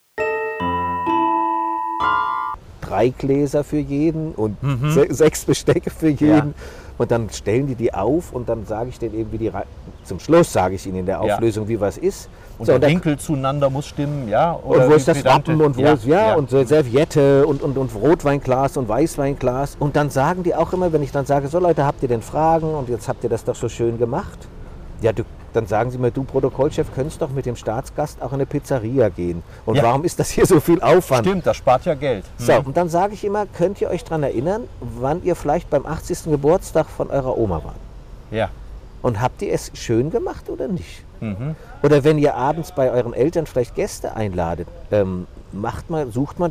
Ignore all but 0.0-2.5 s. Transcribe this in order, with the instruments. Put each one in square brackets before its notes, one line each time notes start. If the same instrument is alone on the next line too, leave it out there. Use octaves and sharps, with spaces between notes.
[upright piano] A4 D#5 [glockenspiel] A#6 E7
[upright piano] F2 [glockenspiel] B5
[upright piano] E4 [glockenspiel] A5 B5
[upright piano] B5 C6 F6 [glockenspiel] D6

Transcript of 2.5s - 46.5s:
drei Gläser für jeden und se sechs Bestecke für jeden. Und dann stellen die die auf und dann sage ich denen eben, wie die Rei- zum Schluss sage ich ihnen in der Ja. Auflösung, wie was ist. und So, der Winkel zueinander muss stimmen, ja? und wo ist das Wappen und wo ja, ist, ja, und so Serviette und, und, und Rotweinglas und Weißweinglas. Und dann sagen die auch immer, wenn ich dann sage, so Leute, habt ihr denn Fragen und jetzt habt ihr das doch so schön gemacht? Ja, du, dann sagen sie mir, du Protokollchef, könntest doch mit dem Staatsgast auch in eine Pizzeria gehen. Und Ja. warum ist das hier so viel Aufwand? Stimmt, das spart ja Geld. So, und dann sage ich immer, könnt ihr euch daran erinnern, wann ihr vielleicht beim 80. Geburtstag von eurer Oma wart? Ja. Und habt ihr es schön gemacht oder nicht? Oder wenn ihr abends bei euren Eltern vielleicht Gäste einladet, ähm, macht man, sucht man